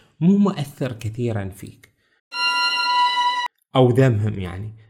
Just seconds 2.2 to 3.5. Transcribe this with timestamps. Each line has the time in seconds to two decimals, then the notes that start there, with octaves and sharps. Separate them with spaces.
2.34 B5 F6
2.86 B5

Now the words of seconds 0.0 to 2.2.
مو مؤثر كثيرا فيك